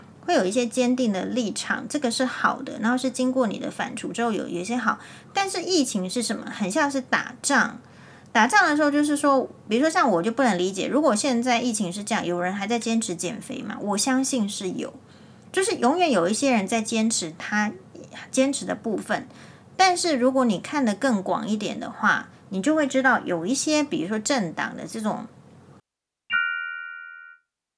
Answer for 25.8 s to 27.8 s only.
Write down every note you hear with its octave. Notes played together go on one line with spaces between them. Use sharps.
F6 F#6 A#6 D7 F7